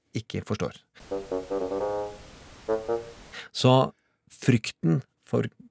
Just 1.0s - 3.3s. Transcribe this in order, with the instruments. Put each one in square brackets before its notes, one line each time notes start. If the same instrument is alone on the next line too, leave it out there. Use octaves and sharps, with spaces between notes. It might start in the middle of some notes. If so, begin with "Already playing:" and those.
[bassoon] G2
F#2
G2
F#2
G2
G#2
A2
A#2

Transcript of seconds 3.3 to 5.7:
Så frykten for,